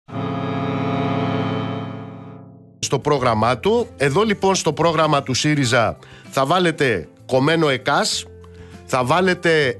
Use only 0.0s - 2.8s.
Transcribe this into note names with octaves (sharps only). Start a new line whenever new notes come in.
F2 A2 C#3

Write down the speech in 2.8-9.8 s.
στο πρόγραμμά του. Εδώ λοιπόν στο πρόγραμμα του ΣΥΡΙΖΑ θα βάλετε κομμένο ΕΚΑΣ, θα βάλετε